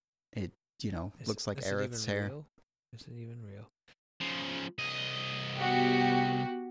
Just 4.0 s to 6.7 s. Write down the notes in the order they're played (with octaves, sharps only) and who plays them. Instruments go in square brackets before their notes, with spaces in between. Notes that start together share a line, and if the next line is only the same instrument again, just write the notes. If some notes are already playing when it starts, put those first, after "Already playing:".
[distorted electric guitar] C#3 F3
C2 D#5
[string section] B3 F#4 G4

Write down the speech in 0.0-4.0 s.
It you know looks like Aerith's hair. Is it even real?